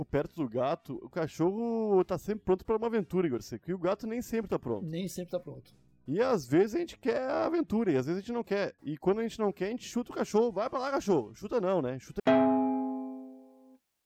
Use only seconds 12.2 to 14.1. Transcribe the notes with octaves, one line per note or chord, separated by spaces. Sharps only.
C4 G#4 E5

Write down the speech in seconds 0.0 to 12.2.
perto do gato, o cachorro tá sempre pronto pra uma aventura, Igor Seco. E o gato nem sempre tá pronto. Nem sempre tá pronto. E às vezes a gente quer a aventura, e às vezes a gente não quer. E quando a gente não quer, a gente chuta o cachorro. Vai pra lá, cachorro. Chuta não, né? Chuta